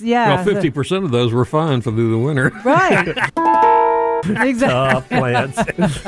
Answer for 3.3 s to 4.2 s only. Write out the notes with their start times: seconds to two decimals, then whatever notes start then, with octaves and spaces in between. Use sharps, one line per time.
3.37 E4
3.45 A5
3.54 E4
3.62 A#4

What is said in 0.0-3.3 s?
Yeah. Well, fifty percent of those were fine for through the winter. Right.